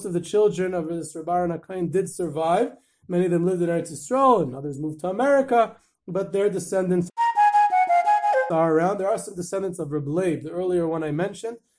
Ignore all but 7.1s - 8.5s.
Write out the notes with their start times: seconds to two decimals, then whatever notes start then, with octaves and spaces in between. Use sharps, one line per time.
7.18 A#5
7.36 G#5
7.53 G#5
7.71 F#5
7.88 F5
8.06 G#5
8.23 G#5
8.33 C5